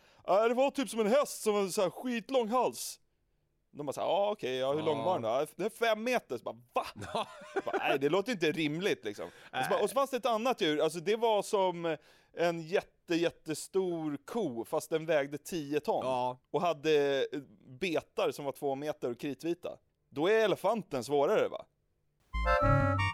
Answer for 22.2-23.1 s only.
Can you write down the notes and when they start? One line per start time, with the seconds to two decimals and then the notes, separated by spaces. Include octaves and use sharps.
22.34 A1 C6
22.46 C5 D5 F5 A5 E6
22.62 F1 G#2 C#3 C#4
22.80 G2 C4
22.99 E3 A#5 C#6 D6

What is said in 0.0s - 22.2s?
Ja, det var typ som en häst som hade så här skitlång hals. De bara såhär, ja okej, ja, hur lång var den då? "Ja, Det är fem meter, så bara va? bara, Nej det låter inte rimligt liksom. Och så, bara, och så fanns det ett annat djur, alltså det var som en jätte jättestor ko fast den vägde 10 ton. Ja. Och hade eh, betar som var två meter och kritvita. Då är elefanten svårare va?